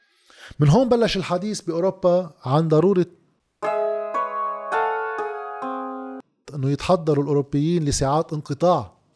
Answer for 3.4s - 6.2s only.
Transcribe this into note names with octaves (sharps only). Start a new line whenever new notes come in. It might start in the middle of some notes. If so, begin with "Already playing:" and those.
G#3 G#4 E5
B4 C#5
A4 F5 F#5 G#5
G#4
C4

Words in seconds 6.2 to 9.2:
إنه يتحضروا الأوروبيين لساعات انقطاع